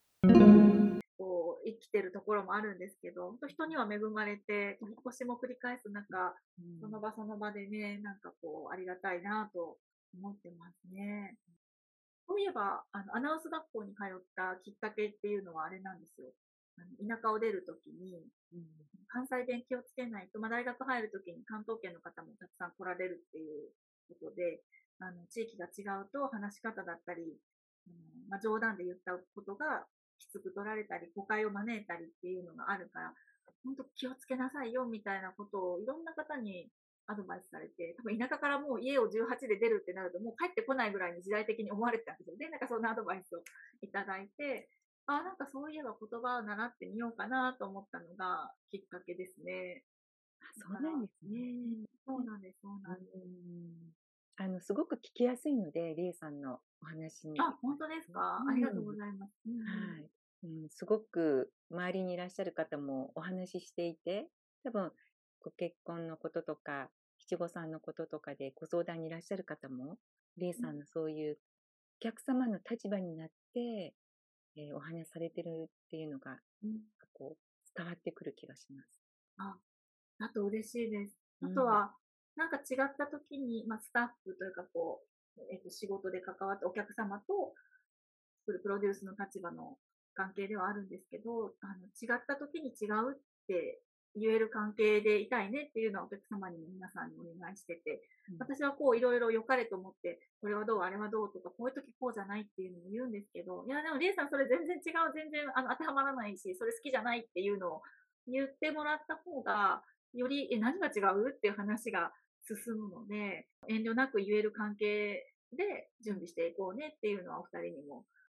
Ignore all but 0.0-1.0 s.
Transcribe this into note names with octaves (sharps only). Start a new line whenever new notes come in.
F#3
A#3
F4
G#3